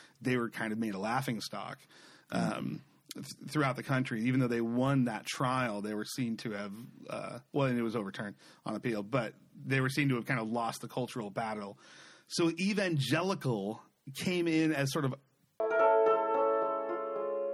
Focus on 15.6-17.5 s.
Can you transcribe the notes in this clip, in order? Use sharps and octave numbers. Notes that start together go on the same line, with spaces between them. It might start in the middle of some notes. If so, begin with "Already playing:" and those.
Already playing: A3 E4
A#4
C#4 A4
G#3 A4
C#4
G#3
F4
G#3